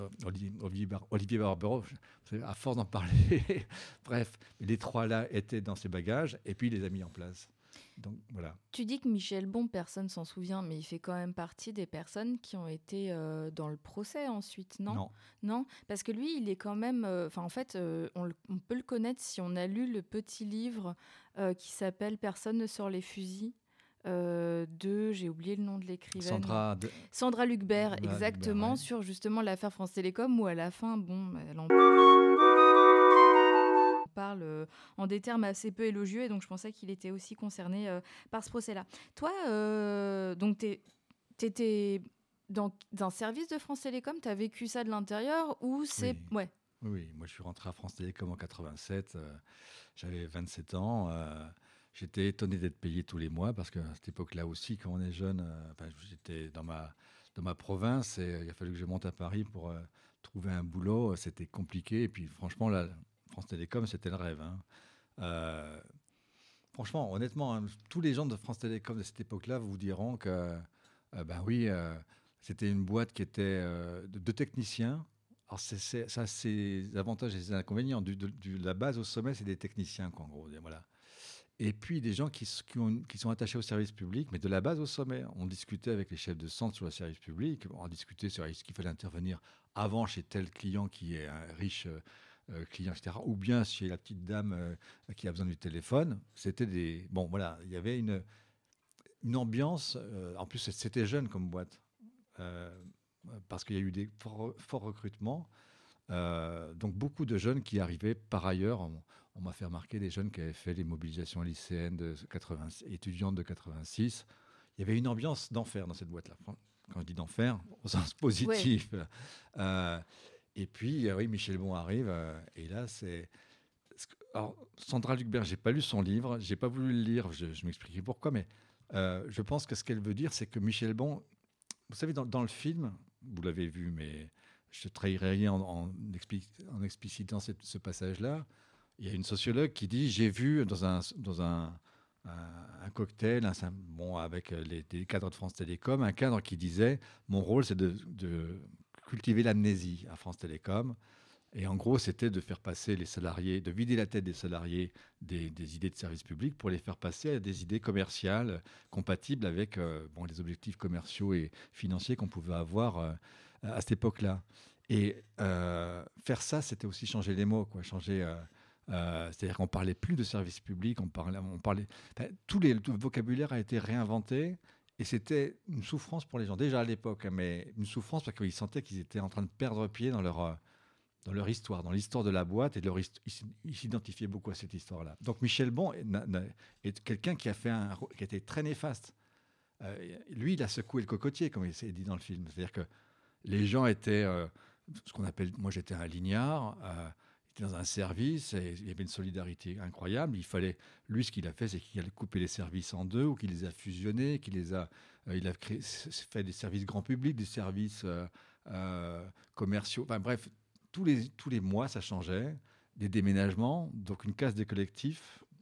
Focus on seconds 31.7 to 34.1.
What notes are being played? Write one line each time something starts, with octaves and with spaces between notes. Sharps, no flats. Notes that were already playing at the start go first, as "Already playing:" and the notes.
Already playing: C#4 F#4 A#4
D6
D6
C#6
D#4 F#4 B4 D6
D#6
D6
D6
C#6
C6
A#5
A5
A5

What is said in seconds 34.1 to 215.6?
parle euh, en des termes assez peu élogieux, et donc je pensais qu'il était aussi concerné euh, par ce procès-là. Toi, donc, tu étais dans un service de France Télécom, tu as vécu ça de l'intérieur, ou c'est. Oui. Ouais. Oui, moi je suis rentré à France Télécom en 87, j'avais 27 ans. J'étais étonné d'être payé tous les mois parce qu'à cette époque-là aussi, quand on est jeune, euh, j'étais dans ma, province et il a fallu que je monte à Paris pour euh, trouver un boulot. C'était compliqué. Et puis franchement, la France Télécom, c'était le rêve. Hein. Euh, franchement, honnêtement, hein, tous les gens de France Télécom de cette époque-là vous diront que, ben oui, c'était une boîte qui était de, techniciens. Alors, c'est, ça, c'est les avantages et les inconvénients. De, la base au sommet, c'est des techniciens, quoi, en gros. Voilà et puis des gens qui, sont attachés au service public, mais de la base au sommet. On discutait avec les chefs de centre sur le service public, on discutait sur ce qu'il fallait intervenir avant chez tel client qui est un riche euh, euh, client, etc., ou bien chez la petite dame euh, qui a besoin du téléphone. C'était des... Bon, voilà, il y avait une, ambiance, en plus c'était jeune comme boîte, parce qu'il y a eu des forts recrutements. Euh, donc beaucoup de jeunes qui arrivaient par ailleurs. On, m'a fait remarquer des jeunes qui avaient fait les mobilisations lycéennes de 80, étudiantes de 86. Il y avait une ambiance d'enfer dans cette boîte-là. Quand je dis d'enfer, au sens positif. Euh, et puis, euh, oui, Michel Bon arrive. et là, c'est. Alors, Sandra Lucbert, j'ai pas lu son livre, j'ai pas voulu le lire, je, je m'expliquerai pourquoi, mais je pense que ce qu'elle veut dire, c'est que Michel Bon, vous savez, dans, dans le film, vous l'avez vu, mais je ne trahirai rien en, explicitant ce passage-là. Il y a une sociologue qui dit J'ai vu dans un, cocktail, bon, avec les, cadres de France Télécom, un cadre qui disait Mon rôle, c'est de, cultiver l'amnésie à France Télécom. Et en gros, c'était de faire passer les salariés, de vider la tête des salariés des, idées de service public pour les faire passer à des idées commerciales compatibles avec euh, les objectifs commerciaux et financiers qu'on pouvait avoir euh, à cette époque-là. Et euh, faire ça, c'était aussi changer les mots, quoi, changer. C'est-à-dire qu'on parlait plus de service public, on parlait, on parlait. tout, le vocabulaire a été réinventé. Et c'était une souffrance pour les gens, déjà à l'époque, hein, mais une souffrance parce qu'ils sentaient qu'ils étaient en train de perdre pied dans leur, dans leur histoire, dans l'histoire de la boîte, et leur ils s'identifiaient beaucoup à cette histoire-là. Donc Michel Bon est, quelqu'un qui a fait un, qui a été très néfaste. Euh, lui, il a secoué le cocotier, comme il s'est dit dans le film. C'est-à-dire que les gens étaient euh, ce qu'on appelle, moi j'étais un lignard, euh, était dans un service, et il y avait une solidarité incroyable. Il fallait, lui, ce qu'il a fait, c'est qu'il a coupé les services en deux, ou qu'il les a fusionnés, qu'il les a, euh, il a créé, fait des services grand public, des services commerciaux. Enfin bref, tous les, tous les mois, ça changeait. Des déménagements, donc une casse des collectifs